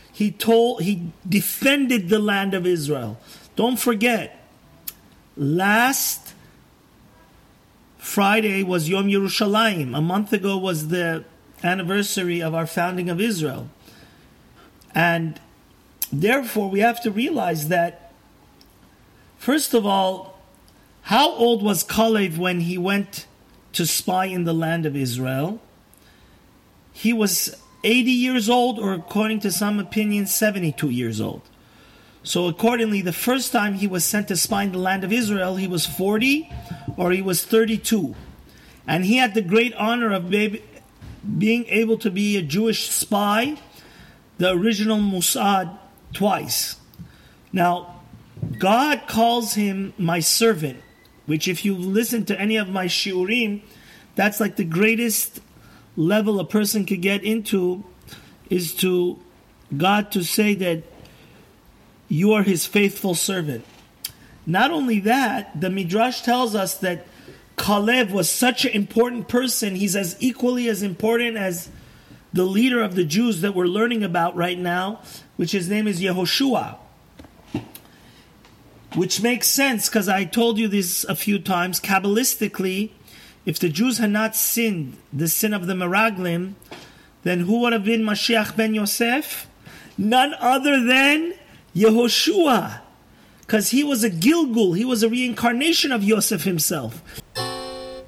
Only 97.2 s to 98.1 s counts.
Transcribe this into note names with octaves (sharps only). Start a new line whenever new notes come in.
C4 F#4 A4 C5 A5